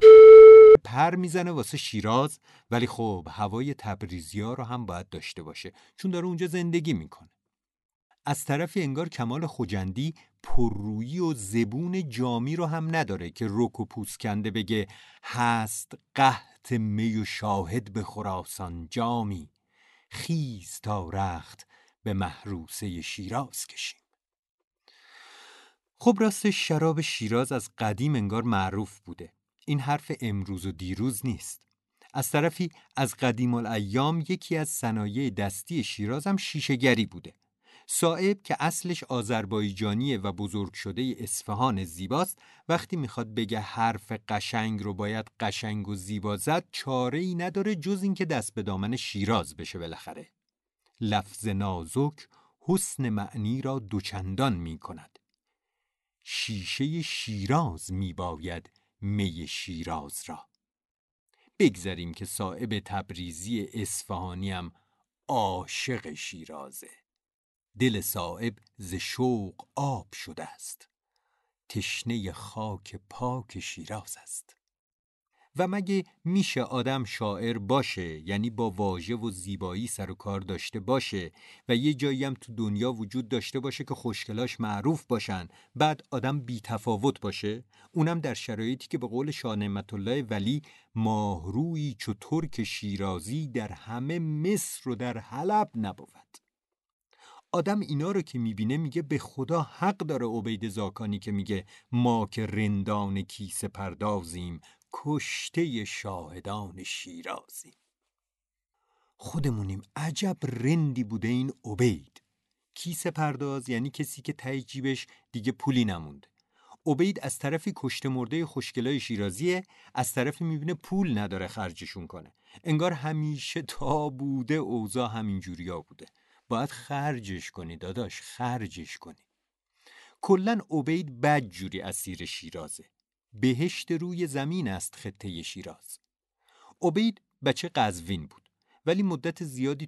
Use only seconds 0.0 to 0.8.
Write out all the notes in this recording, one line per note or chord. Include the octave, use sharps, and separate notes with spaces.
A4